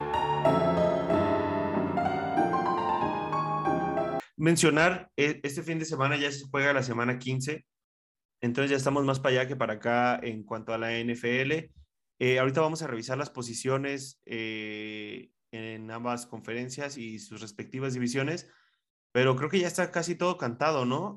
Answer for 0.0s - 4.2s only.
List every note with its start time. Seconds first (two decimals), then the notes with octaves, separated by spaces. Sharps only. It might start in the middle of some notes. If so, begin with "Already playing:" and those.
Already playing: D2 D3 A5
0.14 A#5
0.45 F2 C#3 F#3 A3 E5
0.77 D#5
1.09 G2 E3 G#3 E5
1.74 F#2 D#3 G3 A#3
1.97 F5
2.05 F#5
2.37 A#2 F3 A3 G5
2.53 C6
2.66 B5
2.77 A#5
2.89 A5
3.01 D#2 D#3 G#3 G#5
3.32 C#6
3.65 E2 C#3 F3 G#3 G5
3.97 E5